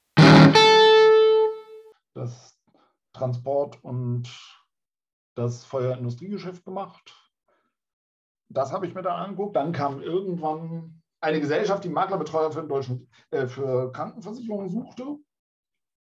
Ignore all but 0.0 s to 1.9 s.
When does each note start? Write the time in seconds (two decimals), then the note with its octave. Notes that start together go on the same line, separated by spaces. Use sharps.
0.18 D#3 E3 G3 C#4
0.55 A4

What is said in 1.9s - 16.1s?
das Transport und das Feuerindustriegeschäft gemacht das habe ich mir dann angeguckt. Dann kam irgendwann eine Gesellschaft, die Maklerbetreuer für, deutschen, äh, für Krankenversicherungen suchte.